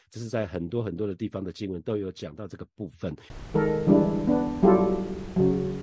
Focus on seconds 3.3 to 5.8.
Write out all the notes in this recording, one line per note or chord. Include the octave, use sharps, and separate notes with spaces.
D#3 G#3 A4 A#4
D3 E3 G3 G#3 D4 E4
B3 D4
F#3 G3 E4 F4 G4 A4
C#3 F#3